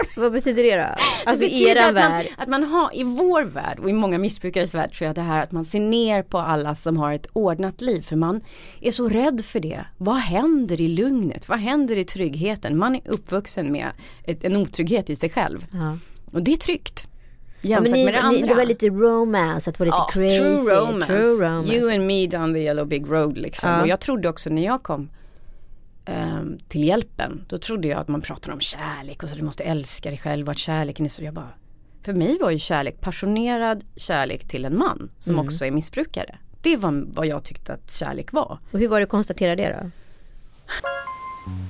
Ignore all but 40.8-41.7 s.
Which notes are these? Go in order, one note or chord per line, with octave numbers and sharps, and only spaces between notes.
C#5 F5 C6 F6 G#6
C6
F#2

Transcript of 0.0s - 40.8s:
Vad betyder det då? Alltså det i eran värld? Man, att man har, i vår värld och i många missbrukares värld tror jag det här att man ser ner på alla som har ett ordnat liv. För man är så rädd för det. Vad händer i lugnet? Vad händer i tryggheten? Man är uppvuxen med ett, en otrygghet i sig själv. Ja. Och det är tryggt. Jämfört ni, med det andra. Ni, det var lite romance, att vara lite ja, crazy. True romance. true romance. You and me down the yellow big road liksom. Ja. Och jag trodde också när jag kom um, till hjälpen. Då trodde jag att man pratade om kärlek och så du måste älska dig själv och att kärleken är så. Jag bara, för mig var ju kärlek passionerad kärlek till en man som mm. också är missbrukare. Det var vad jag tyckte att kärlek var. Och hur var det att konstatera det då?